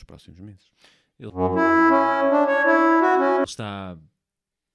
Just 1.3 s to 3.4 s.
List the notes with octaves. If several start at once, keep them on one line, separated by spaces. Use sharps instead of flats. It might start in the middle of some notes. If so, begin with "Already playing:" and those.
F#2
E4
C#4
D4
C#5
E4
F#4
C#4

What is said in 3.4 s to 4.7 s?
está